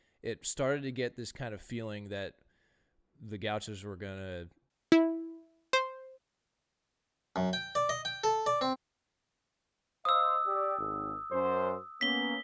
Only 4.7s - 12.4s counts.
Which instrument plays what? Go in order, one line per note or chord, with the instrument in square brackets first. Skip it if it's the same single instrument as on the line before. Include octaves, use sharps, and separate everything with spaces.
[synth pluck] E4
C5
[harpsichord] F#2
G5
D5
D#5
G5
A4
D5
C4
[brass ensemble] C5 D#5 F5 [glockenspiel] D#6 E6
[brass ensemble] G4 D5
G#1
F#2 C5
[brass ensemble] A#3 B3 C#4 [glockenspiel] B6 G7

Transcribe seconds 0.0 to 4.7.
it started to get this kind of feeling that the Gauchos were gonna